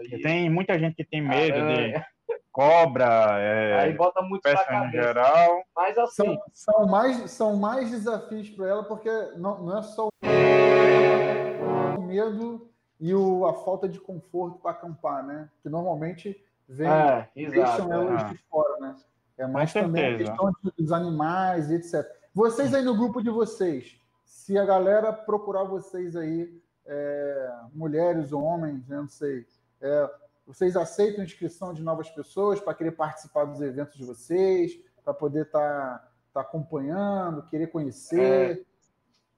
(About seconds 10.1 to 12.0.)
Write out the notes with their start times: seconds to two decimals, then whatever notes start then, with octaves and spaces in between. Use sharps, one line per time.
10.24 C#3 G#3 A3 F#4
11.59 A#2 D3 F#3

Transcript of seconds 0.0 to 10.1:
E... Tem muita gente que tem medo Aranha. de cobra, é, aí bota muito peça em geral. Mas assim, são, são mais são mais desafios para ela porque não, não é só